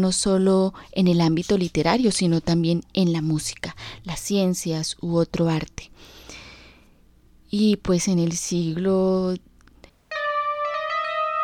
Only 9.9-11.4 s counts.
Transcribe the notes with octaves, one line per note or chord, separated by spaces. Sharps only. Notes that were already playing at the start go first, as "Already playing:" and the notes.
D#5
D5
E5
D#5
E5
D#5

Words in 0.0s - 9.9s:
no solo en el ámbito literario, sino también en la música, las ciencias u otro arte. Y pues en el siglo